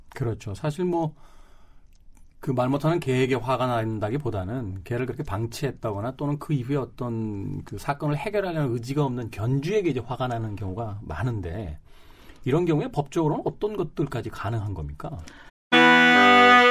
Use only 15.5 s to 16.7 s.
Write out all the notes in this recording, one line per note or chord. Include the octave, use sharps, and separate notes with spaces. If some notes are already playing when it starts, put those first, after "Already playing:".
E3 B3
G2